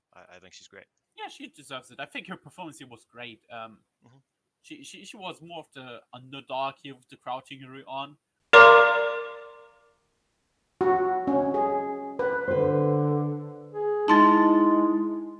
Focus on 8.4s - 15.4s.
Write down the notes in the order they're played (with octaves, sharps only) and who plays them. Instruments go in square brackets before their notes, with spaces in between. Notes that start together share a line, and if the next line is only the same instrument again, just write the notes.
[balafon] A#4 D5 F5 A#5 C6 D6
[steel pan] F#4
C#4
G#4
B4
[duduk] D3 [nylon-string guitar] B4 C5
[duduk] G#4
[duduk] G#3 [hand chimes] D#4 E4 [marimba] A5 C6 A6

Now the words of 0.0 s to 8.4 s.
I, I think she's great. yeah, she deserves it. I think her performance here was great. Um, Mhm. she, she she was more of the underdog here with the crowd cheering on,